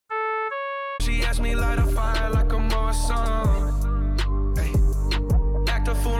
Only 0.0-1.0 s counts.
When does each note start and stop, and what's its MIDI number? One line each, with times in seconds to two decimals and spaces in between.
0.10 0.48 69
0.50 0.97 73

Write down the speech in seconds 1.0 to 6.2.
She asked me light a fire like a Marsan. Hey, act a fool